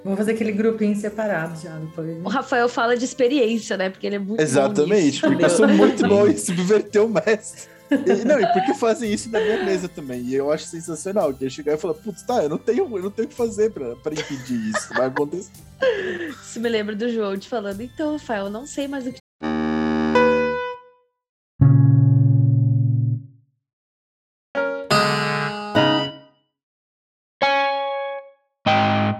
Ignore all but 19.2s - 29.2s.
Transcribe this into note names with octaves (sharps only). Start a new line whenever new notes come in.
D#2
B4
A#2 C#3 C#4
C#4 A#4
B1 D3 G#3 G#4
C#3 B3 D#4 F#5 B5
C#5 G#5
G#2 D#5 G5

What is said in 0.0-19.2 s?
Vamos fazer aquele grupinho separado já depois. O Rafael fala de experiência, né? Porque ele é muito Exatamente, bom porque eu sou muito bom em subverter o mestre. E, não, e porque fazem isso na minha mesa também. E eu acho sensacional. Que eu chegar e falar, putz, tá, eu não tenho, eu não tenho o que fazer pra, pra impedir isso. Vai acontecer. Isso me lembra do João te falando, então, Rafael, eu não sei mais o que